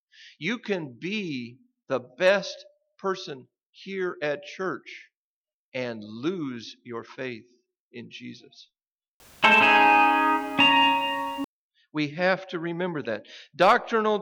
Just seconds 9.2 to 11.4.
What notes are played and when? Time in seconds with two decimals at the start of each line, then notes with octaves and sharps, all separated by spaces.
9.44 G#3 A3 A4 C5
9.61 C#4 D#4 G#4
10.59 C#4 A#5